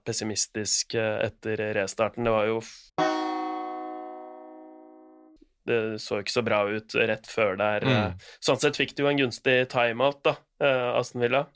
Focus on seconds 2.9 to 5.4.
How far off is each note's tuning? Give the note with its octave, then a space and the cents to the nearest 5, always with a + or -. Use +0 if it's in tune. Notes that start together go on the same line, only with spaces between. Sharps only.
C4 -35 D#4 +15 F#4 +0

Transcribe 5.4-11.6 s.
Det så ikke så bra ut rett før der. Mm. eh. Sånn sett fikk du jo en gunstig timeout, da, eh, Aston Villa.